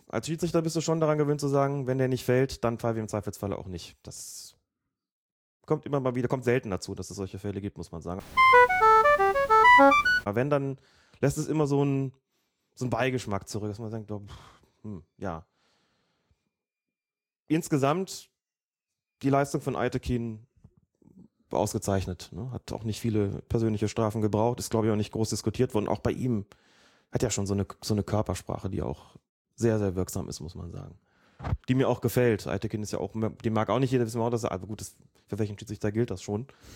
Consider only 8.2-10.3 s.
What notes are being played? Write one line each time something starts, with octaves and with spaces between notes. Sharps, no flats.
C6
B4
F#5
A4
D5
G4
C#5
A4
B5
C#4
D6
F#6